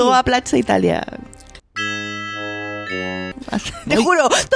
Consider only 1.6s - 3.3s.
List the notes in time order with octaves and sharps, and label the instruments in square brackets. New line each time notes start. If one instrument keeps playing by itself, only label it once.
[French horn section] G#2 [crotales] E6 G#6 B6 E7 G7
[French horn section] G#2
[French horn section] F#2 [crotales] A6 C#7 F7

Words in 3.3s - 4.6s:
Te juro, toda